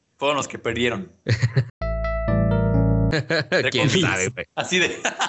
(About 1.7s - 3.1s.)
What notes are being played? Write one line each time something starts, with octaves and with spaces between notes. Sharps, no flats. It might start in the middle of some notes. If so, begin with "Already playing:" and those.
A1 E5
E5
A2 E3 G3 D5
A#4
A1 C#4